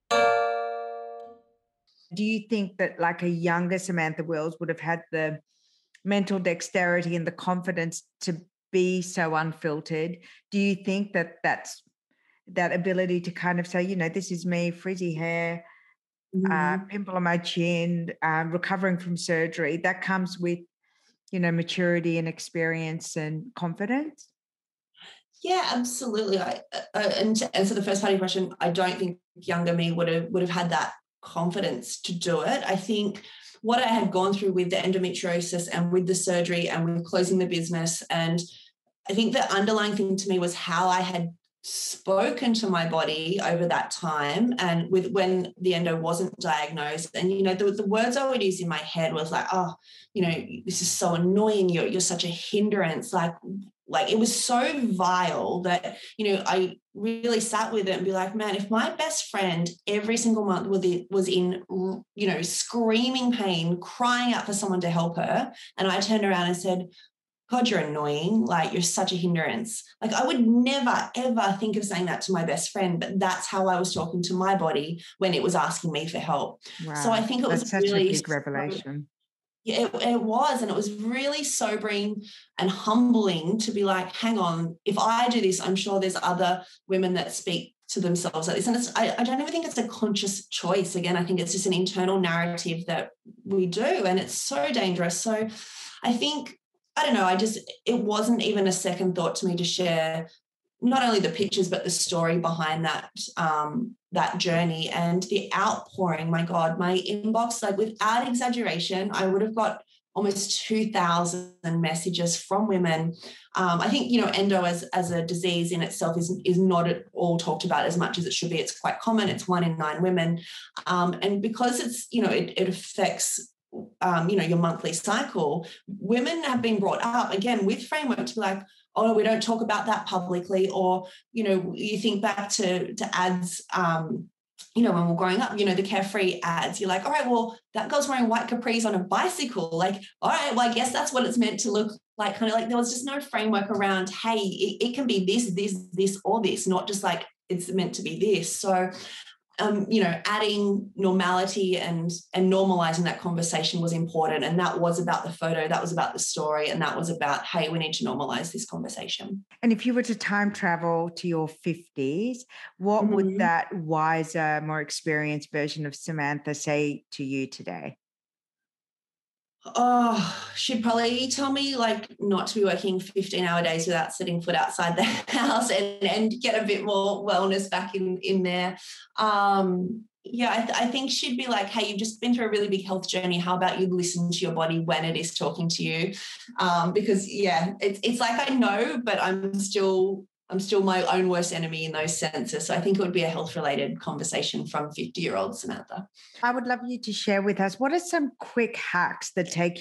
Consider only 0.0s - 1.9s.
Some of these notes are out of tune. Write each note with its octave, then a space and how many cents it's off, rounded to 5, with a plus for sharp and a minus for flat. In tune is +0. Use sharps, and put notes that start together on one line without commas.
A#3 +0 D5 -20 A5 +0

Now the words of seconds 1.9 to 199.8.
Do you think that like a younger Samantha Wills would have had the mental dexterity and the confidence to be so unfiltered? Do you think that that's that ability to kind of say, you know, this is me, frizzy hair, mm-hmm. uh, pimple on my chin, um, recovering from surgery. That comes with, you know, maturity and experience and confidence. Yeah, absolutely. I, uh, uh, and to answer the first part of your question, I don't think younger me would have would have had that confidence to do it. I think what I had gone through with the endometriosis and with the surgery and with closing the business, and I think the underlying thing to me was how I had spoken to my body over that time and with when the endo wasn't diagnosed. And you know the, the words i would use in my head was like oh you know this is so annoying. You're, you're such a hindrance. Like like it was so vile that you know i really sat with it and be like man if my best friend every single month was in, was in you know screaming pain crying out for someone to help her and i turned around and said God, you're annoying. Like, you're such a hindrance. Like, I would never, ever think of saying that to my best friend, but that's how I was talking to my body when it was asking me for help. Wow. So I think it that's was such really a big revelation. Yeah, it, it was. And it was really sobering and humbling to be like, hang on, if I do this, I'm sure there's other women that speak to themselves like this. And it's, I, I don't even think it's a conscious choice. Again, I think it's just an internal narrative that we do. And it's so dangerous. So I think I don't know, I just, it wasn't even a second thought to me to share not only the pictures, but the story behind that, um, that journey and the outpouring. My God, my inbox, like without exaggeration, I would have got almost 2,000 messages from women. Um, I think, you know, endo as, as a disease in itself is, is not at all talked about as much as it should be. It's quite common. It's one in nine women. Um, and because it's, you know, it, it affects um, you know, your monthly cycle, women have been brought up again with framework to be like, oh, we don't talk about that publicly. Or, you know, you think back to, to ads, um, you know, when we're growing up, you know, the carefree ads, you're like, all right, well, that girl's wearing white capris on a bicycle. Like, all right, well, I guess that's what it's meant to look like. Kind of like there was just no framework around, hey, it, it can be this, this, this, or this, not just like it's meant to be this. So um, you know, adding normality and and normalizing that conversation was important. And that was about the photo, that was about the story, and that was about, hey, we need to normalize this conversation. And if you were to time travel to your 50s, what mm-hmm. would that wiser, more experienced version of Samantha say to you today? Oh, she'd probably tell me like not to be working 15 hour days without setting foot outside the house and, and get a bit more wellness back in, in there. Um, yeah, I, th- I, think she'd be like, hey, you've just been through a really big health journey. How about you listen to your body when it is talking to you? Um, because, yeah, it's, it's like I know, but I'm still I'm still my own worst enemy in those senses. So I think it would be a health related conversation from 50 year old Samantha. I would love you to share with us what are some quick hacks that take